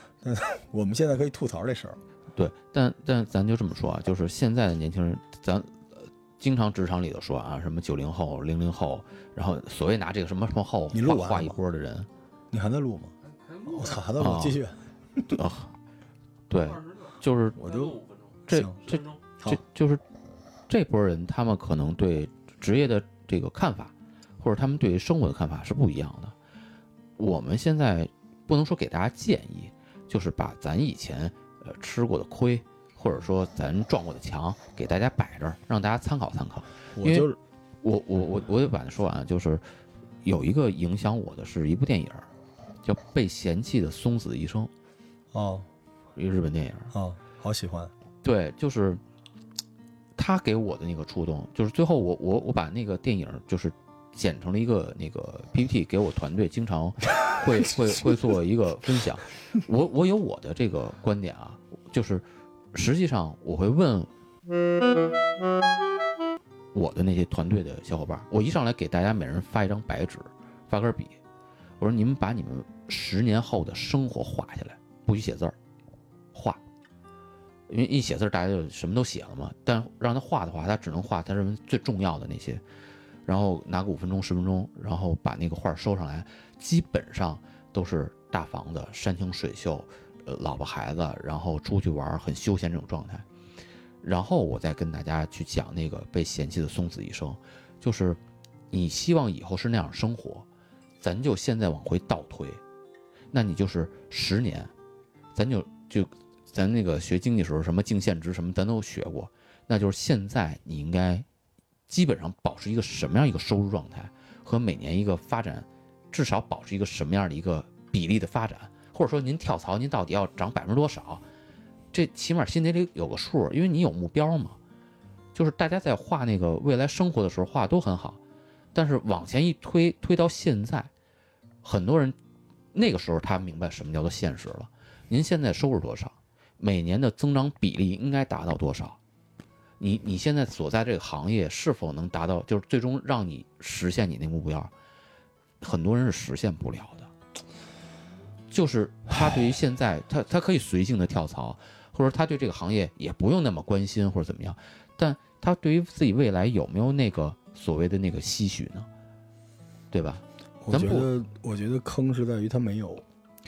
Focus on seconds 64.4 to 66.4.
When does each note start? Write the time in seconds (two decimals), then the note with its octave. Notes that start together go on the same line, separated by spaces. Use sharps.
64.46 F3
64.80 B3
64.95 E3
65.12 E5
65.38 F#3
65.62 G#5
65.80 G4
65.99 E5
66.18 E4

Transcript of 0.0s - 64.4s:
但我们现在可以吐槽这事儿，对，但但咱就这么说啊，就是现在的年轻人，咱呃经常职场里头说啊，什么九零后、零零后，然后所谓拿这个什么什么后你录画画一波的人，你还在录吗？我操，还在录啊，继续。啊，对，就是我就五分钟，这这好这就是这波人，他们可能对职业的这个看法，或者他们对于生活的看法是不一样的。我们现在不能说给大家建议，就是把咱以前呃吃过的亏，或者说咱撞过的墙，给大家摆这儿，让大家参考参考。我就是我我我我得把它说完，就是有一个影响我的是一部电影，叫《被嫌弃的松子一生》，哦一个日本电影儿。哦，好喜欢。对，就是他给我的那个触动，就是最后我我我把那个电影就是 剪成了一个那个 PPT，给我团队经常 会会会做一个分享。我我有我的这个观点啊，就是实际上我会问